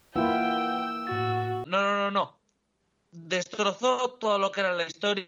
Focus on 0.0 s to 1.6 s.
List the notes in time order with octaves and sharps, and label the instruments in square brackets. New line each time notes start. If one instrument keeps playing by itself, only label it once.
[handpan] A#3 E4 F4 [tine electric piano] B4 F#5 [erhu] G5 [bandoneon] E6
[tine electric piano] A2 A6 [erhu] F#4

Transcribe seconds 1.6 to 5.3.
No, no, no, no destrozó todo lo que era la historia.